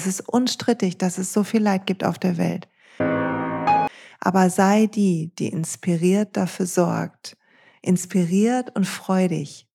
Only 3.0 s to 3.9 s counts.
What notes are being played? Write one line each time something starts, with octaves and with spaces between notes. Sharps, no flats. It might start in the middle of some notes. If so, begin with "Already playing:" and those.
Already playing: A1 G#2 E3 C4
G#5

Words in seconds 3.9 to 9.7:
Aber sei die, die inspiriert dafür sorgt, inspiriert und freudig